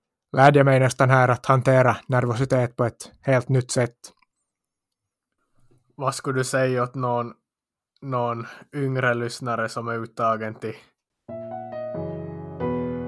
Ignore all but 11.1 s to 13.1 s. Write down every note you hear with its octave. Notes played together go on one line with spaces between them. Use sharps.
A#2 E5
F#5
D#5
F#2 C#3 E3
E2 B2 B4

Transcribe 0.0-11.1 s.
lärde jag mig nästan här att hantera nervositet på ett helt nytt sätt. Vad skulle du säga åt någon, någon yngre lyssnare som är uttagen till,